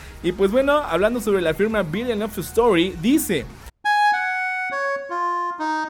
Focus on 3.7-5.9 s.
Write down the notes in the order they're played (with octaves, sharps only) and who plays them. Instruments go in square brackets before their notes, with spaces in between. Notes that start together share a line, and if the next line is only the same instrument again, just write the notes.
[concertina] G#5
F#5
C#5
F4
D#4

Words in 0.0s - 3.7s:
Y pues bueno, hablando sobre la firma Billion of Story, dice,